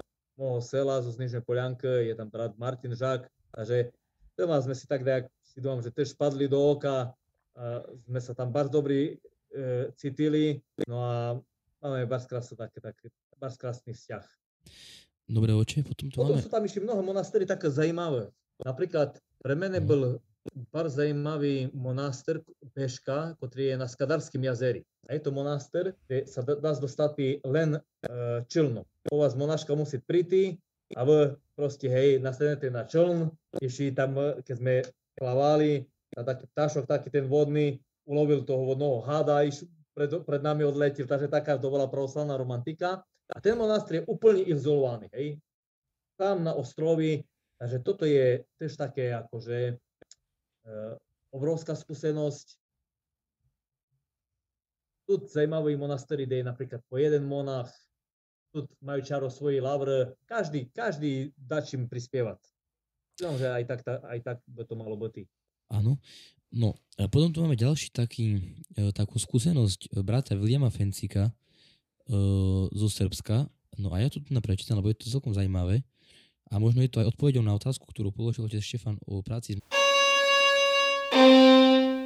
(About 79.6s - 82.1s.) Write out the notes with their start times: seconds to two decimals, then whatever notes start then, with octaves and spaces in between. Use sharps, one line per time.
79.72 C#5
81.11 C4